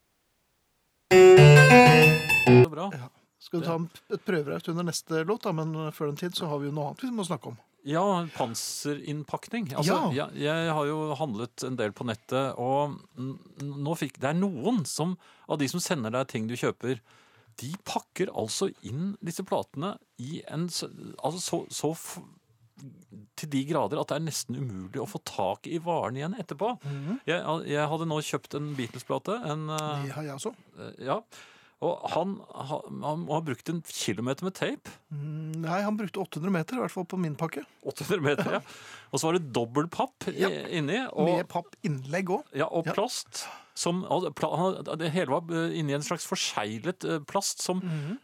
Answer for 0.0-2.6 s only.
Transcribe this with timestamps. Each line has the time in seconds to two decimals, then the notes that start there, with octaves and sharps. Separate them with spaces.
1.11 F#3
1.37 D3
1.56 C5
1.70 B3
1.86 D#3
2.02 A5
2.29 A5
2.47 B1